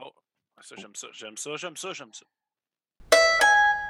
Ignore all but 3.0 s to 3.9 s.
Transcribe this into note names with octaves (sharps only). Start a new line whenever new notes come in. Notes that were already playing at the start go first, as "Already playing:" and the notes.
E5
G#5